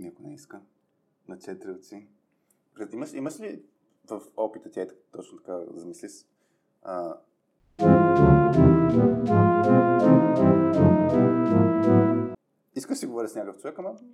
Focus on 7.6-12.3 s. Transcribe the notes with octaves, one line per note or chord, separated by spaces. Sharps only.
G2 E3 G#3 C4 F4
D2 C#3 F#3 A3
E2 C3 D#3 G3 E4
A#2 G3 B3
G#2 F3 G#3 F4
B2 G#3 C4 F4
C3 E3 A3 C4 D#4
G2 E3 G3 C4 E4
F#2 C#3 F3 A3 D#4
B2 G3 B3 E4
G#2 F3 A#3
A2 F#3 B3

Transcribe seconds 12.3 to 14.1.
искаш си говоря с някакъв човек, ама